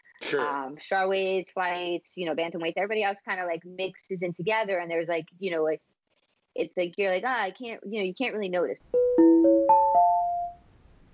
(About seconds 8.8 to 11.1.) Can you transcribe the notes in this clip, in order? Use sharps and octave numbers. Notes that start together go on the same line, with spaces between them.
B4
E4
C#5
A5
F5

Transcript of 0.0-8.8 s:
Sure. Um, straw weights, fights, you know, bantam weights, everybody else kind of like mixes in together. And there's like, you know, like, it's like you're like, ah, oh, I can't, you know, you can't really notice.